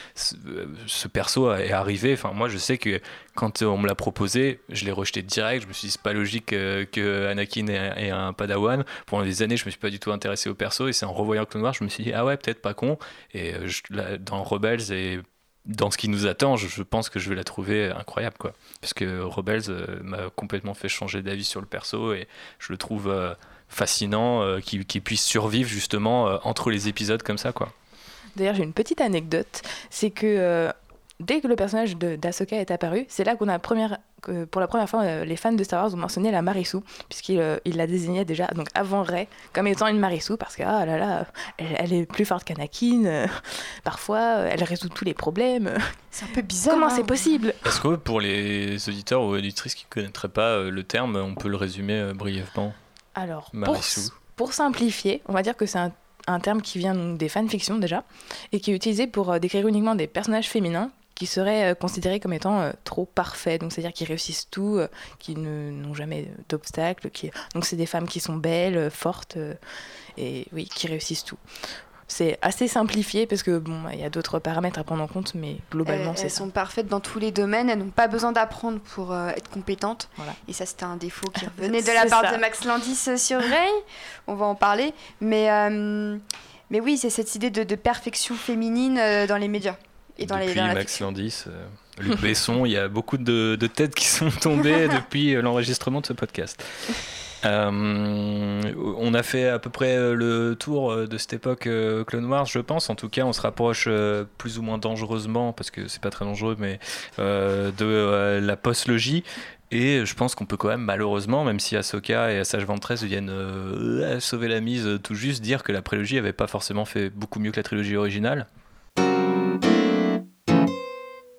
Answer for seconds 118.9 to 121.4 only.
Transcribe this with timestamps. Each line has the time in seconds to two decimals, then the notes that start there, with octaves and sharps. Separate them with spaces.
118.97 C#3 F#3 G3 C4 F#4 A#4
119.62 F#3 A3 A#3 C4 D4 E4
120.48 C#3 E3 F3 G#3 A3
120.67 C5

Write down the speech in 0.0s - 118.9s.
Ce, euh, perso est arrivé. Enfin, moi, je sais que quand on me l'a proposé, je l'ai rejeté direct. Je me suis dit, c'est pas logique euh, que Anakin ait, un Padawan. Pendant des années, je me suis pas du tout intéressé au perso. Et c'est en revoyant Clone Wars, je me suis dit, ah ouais, peut-être pas con. Et euh, je- là, dans Rebels et dans ce qui nous attend, je, pense que je vais la trouver incroyable, quoi. Parce que Rebels euh, m'a complètement fait changer d'avis sur le perso et je le trouve euh, fascinant euh, qu'il puisse survivre justement entre les épisodes comme ça, quoi. D'ailleurs, j'ai une petite anecdote, c'est que dès que le personnage de- d'Ahsoka est apparu, c'est là qu'on a première, que pour la première fois, euh, les fans de Star Wars ont mentionné la Marissou, puisqu'il euh, il la désignait déjà, donc avant Rey, comme étant une Marissou, parce que, ah là là, elle, elle est plus forte qu'Anakin, euh, parfois, euh, elle résout tous les problèmes. C'est un peu bizarre. Comment hein. c'est possible? Est-ce que pour les auditeurs ou auditrices qui ne connaîtraient pas euh, le terme, on peut le résumer euh, brièvement? Alors, pour, pour simplifier, on va dire que c'est un, un terme qui vient donc des fanfictions déjà, et qui est utilisé pour décrire uniquement des personnages féminins qui seraient euh, considérés comme étant euh, trop parfaits, donc c'est-à-dire qui réussissent tout, euh, qui n'ont jamais d'obstacles, qui... donc c'est des femmes qui sont belles, fortes, et oui, qui réussissent tout. C'est assez simplifié parce que bon, il y a d'autres paramètres à prendre en compte, mais globalement elles, c'est elles ça. sont parfaites dans tous les domaines, elles n'ont pas besoin d'apprendre pour euh, être compétentes. Voilà. Et ça, c'était un défaut qui revenait de la part ça. de Max Landis sur Ray. On va en parler. Mais, euh, mais oui, c'est cette idée de, de perfection féminine euh, dans les médias. Et dans les, Depuis dans la Max. Landis, euh, Luc Besson, il y a beaucoup de, de têtes qui sont tombées depuis euh, l'enregistrement de ce podcast. Euh, on a fait à peu près euh, le tour de cette époque Clone Wars, je pense. En tout cas, on se rapproche plus ou moins dangereusement, parce que c'est pas très dangereux, mais euh, de euh, la post-logie. Et je pense qu'on peut quand même, malheureusement, même si Ahsoka et Sage Ventress viennent sauver la mise tout juste, dire que la prélogie avait pas forcément fait beaucoup mieux que la trilogie originale.